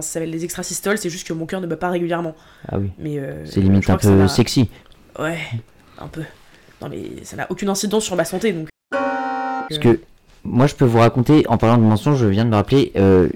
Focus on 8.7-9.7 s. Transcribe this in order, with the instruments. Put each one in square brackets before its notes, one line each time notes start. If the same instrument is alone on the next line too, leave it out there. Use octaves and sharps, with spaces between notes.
[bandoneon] C4 A#4 [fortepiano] C#4 F#6